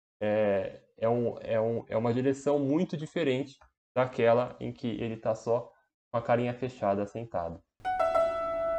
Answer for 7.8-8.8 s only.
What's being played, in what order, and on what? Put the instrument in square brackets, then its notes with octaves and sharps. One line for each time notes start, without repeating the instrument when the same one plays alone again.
[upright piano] F#5
E5
E5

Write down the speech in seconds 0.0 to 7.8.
É, é, um, é, um, é uma direção muito diferente daquela em que ele está só com a carinha fechada, sentado,